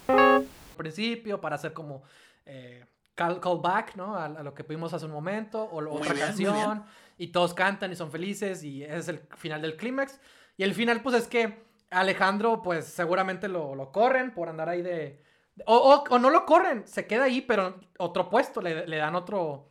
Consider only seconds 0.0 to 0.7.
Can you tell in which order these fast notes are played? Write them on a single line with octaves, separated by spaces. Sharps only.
C4 G#4 C#5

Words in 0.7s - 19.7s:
principio, para hacer como eh, call, back, ¿no? A, lo que pudimos hace un momento, o otra canción, y todos cantan y son felices, y ese es el final del clímax. Y el final, pues es que Alejandro, pues seguramente lo, lo corren por andar ahí de o, o, no lo corren, se queda ahí, pero otro puesto, le, le, dan otro.